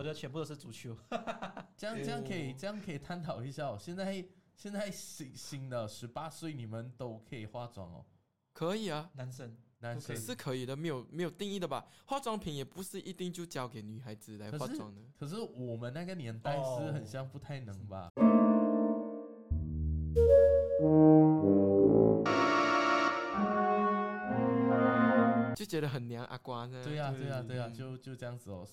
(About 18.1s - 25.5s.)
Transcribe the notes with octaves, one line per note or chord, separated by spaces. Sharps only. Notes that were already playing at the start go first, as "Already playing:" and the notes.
A3 A#3 D4 D#4 C5 C#5
D#2
A#4
C#5
D#3
G2
A1
D4 E4 F4 A#4 C#5
G#3 F#4
A#2 A#3 C4
F4 F#4 D#5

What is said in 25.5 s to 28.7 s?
就觉得很娘阿瓜呢。对呀对呀对呀，就就这样子哦。